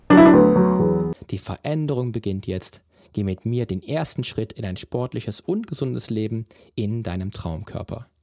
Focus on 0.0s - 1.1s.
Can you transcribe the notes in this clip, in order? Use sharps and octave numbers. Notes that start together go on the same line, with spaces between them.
F#3 D4
E4
D4
D2 B3
F#3
E2